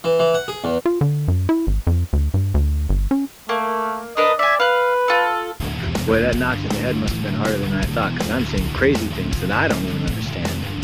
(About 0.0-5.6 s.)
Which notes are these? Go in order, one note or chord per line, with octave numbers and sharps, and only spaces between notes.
E3
E3
F#5
G#4
E2
F4
D3
F#2
E4
G#1
F2
D2
G2
D2
G1
C#4
A3 A#3
D4 A#4 B4 D#5
D5 E5 G#5
B4 F5 F#6
F4 A4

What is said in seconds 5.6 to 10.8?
Boy, that knock in the head must have been harder than I thought, because I'm saying crazy things that I don't even understand.